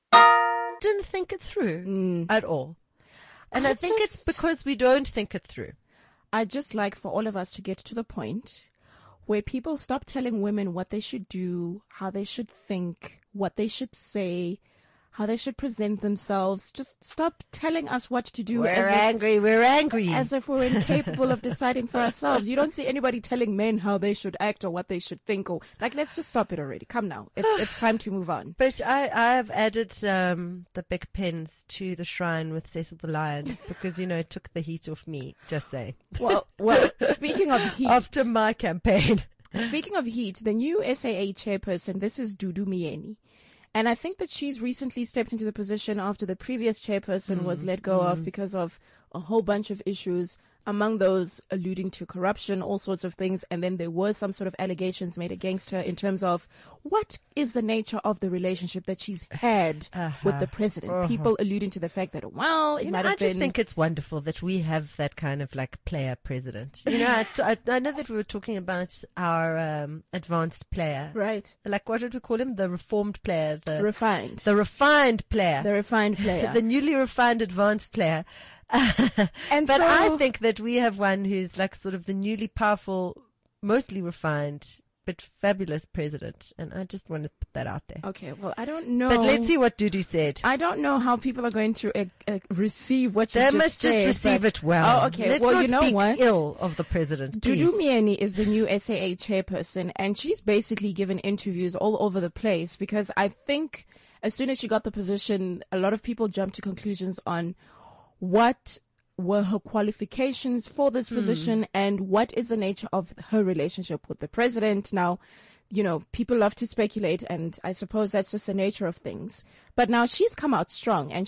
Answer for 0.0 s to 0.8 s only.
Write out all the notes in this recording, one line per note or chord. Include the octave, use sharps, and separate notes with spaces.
F4 A#4 D#6